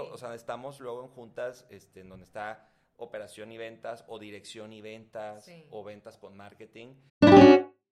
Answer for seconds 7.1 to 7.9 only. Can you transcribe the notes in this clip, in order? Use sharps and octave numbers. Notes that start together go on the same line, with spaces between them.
C#4 D4 E4 F#4 G4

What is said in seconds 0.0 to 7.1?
o sea, estamos luego en juntas este, en donde está operación y ventas o dirección y ventas Sí. o ventas con marketing